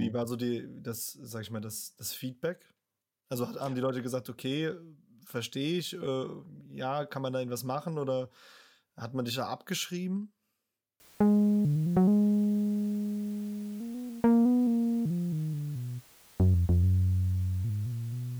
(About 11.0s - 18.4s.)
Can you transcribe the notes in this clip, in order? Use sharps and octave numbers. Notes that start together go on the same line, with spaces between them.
G#3
D3
D#3
F3
F#3
G#3
A#3
B3
A#3
A#3
B3
A#3
D#3
F3
D#3
D3
B2
F#2
F2
F2
F#2
A#2
G#2
B2
A#2
B2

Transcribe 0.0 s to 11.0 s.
wie war so die, das, sag ich mal, das, das Feedback? Also haben die Leute gesagt, okay, verstehe ich, äh, ja, kann man da irgendwas machen oder hat man dich da abgeschrieben?